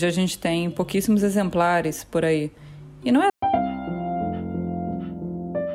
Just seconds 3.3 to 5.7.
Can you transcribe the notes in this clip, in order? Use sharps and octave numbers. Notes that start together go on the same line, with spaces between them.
G5
C2 F5
F3
F1
F3
C2
F3
D5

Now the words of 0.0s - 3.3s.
a gente tem pouquíssimos exemplares por aí. E não é